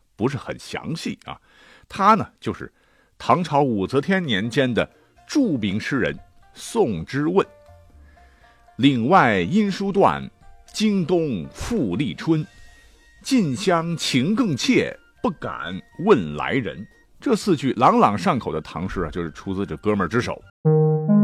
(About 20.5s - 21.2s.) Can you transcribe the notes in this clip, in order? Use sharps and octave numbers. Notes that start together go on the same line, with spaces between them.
D#3
G#3